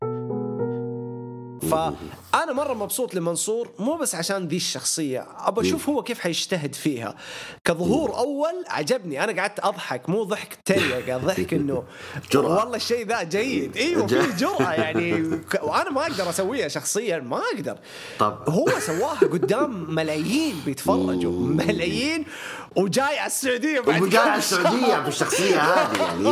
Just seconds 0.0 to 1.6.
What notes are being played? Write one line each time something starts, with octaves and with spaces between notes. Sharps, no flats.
B2 A4
G#3 B3
B2 A#4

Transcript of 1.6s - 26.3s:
فأنا مرة مبسوط لمنصور مو بس عشان ذي الشخصية. أبى أشوف هو كيف حيجتهد فيها. كظهور أول عجبني. أنا قعدت أضحك مو ضحك تريقة ضحك إنه جرأة. والله الشيء ذا جيد. أيوه في جرأة. يعني. وأنا ما أقدر أسويها شخصيا ما أقدر. طب. هو سواها قدام ملايين بيتفرجوا. ملايين. وجاي على السعودية بعد وجاي على السعودية بالشخصيه هذه يعني.